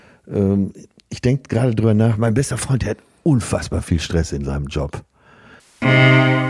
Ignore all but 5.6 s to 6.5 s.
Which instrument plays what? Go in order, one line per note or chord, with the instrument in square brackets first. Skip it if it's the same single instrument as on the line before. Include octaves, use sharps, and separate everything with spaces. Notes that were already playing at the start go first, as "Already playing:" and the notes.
[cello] C3 D#4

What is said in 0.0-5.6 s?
Ähm, ich denke gerade drüber nach, mein bester Freund, der hat unfassbar viel Stress in seinem Job.